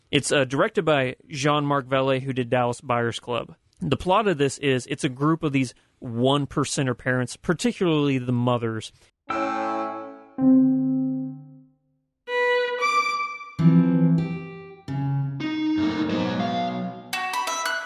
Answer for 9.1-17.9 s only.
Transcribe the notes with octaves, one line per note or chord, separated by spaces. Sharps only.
A2 C#4 G5 E6
D3 C4
B4
D6
E3 F3 C4
G4
C#3
D#4
F#2 A3 A#3
F#3 G#3 B3 C5
F5
F#4
B5
E5
F#6